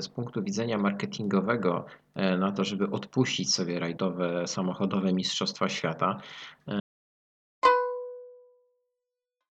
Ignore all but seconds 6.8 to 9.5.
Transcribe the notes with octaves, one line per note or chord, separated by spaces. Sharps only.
B4 C6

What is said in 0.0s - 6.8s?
z punktu widzenia marketingowego e, na to, żeby odpuścić sobie rajdowe samochodowe Mistrzostwa Świata.